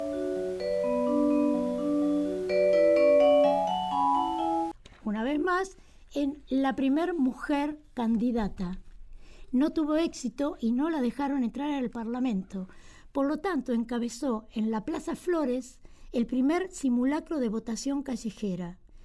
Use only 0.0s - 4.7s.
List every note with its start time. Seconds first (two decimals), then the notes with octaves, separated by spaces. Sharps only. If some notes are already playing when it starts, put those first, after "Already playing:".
Already playing: D4 C#5 E5
0.13 F#4
0.36 F#3
0.60 F#3 B4 D5
0.84 B3
1.07 D4
1.31 B3
1.54 F#3
1.78 D4
2.02 F#3
2.25 F#4
2.49 F#3 B4 D5
2.73 E4 B4 D5
2.96 C#4 B4 D5
3.20 C#4 D5 F#5
3.44 F#3 E5 G#5
3.67 F#3 F#5 A5
3.91 C#4 G#5 B5
4.15 E4 F#5 A5
4.38 E4 E5 G#5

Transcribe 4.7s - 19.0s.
una vez más, en la primer mujer candidata. No tuvo éxito y no la dejaron entrar al Parlamento. Por lo tanto, encabezó en la Plaza Flores el primer simulacro de votación callejera.